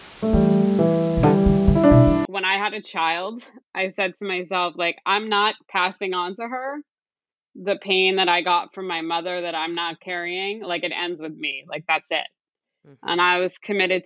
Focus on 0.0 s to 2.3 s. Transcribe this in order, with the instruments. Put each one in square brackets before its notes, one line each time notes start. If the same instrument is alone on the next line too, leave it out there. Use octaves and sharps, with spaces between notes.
[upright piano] A3
[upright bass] E3 [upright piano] G3
[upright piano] E3
[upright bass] B2
[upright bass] D3 [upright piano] G3
[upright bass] D3
D3
[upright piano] E4
D4
[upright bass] B2 [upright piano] E4
[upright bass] E3